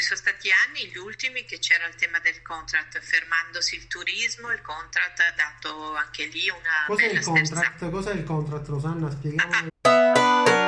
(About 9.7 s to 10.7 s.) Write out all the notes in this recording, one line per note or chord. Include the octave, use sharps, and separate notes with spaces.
B3 E5
D4 B4
F#3 A#4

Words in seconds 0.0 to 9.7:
sono stati anni, gli ultimi, che c'era il tema del contract, fermandosi il turismo, il contract ha dato anche lì una Cos'è il contract? Sterzata. Cos'è il contract, Rosanna? Spieghiamo ah, ai